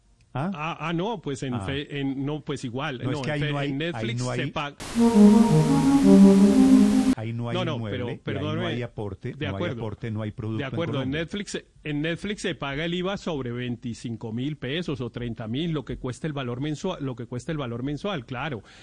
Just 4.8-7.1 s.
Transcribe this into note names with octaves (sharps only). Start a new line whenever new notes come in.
A#3
G#3
A#3
D#3
C#4
C#4
G3
G3
G#3
C#4
C4
G#3
C4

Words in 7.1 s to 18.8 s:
ahí no hay no, inmueble, pero ahí no hay aporte, de no hay acuerdo. aporte, no hay producto De en acuerdo, en. Netflix, en Netflix se paga el IVA sobre 25 mil pesos o 30 mil, lo que cuesta el valor mensual, lo que cuesta el valor mensual, claro.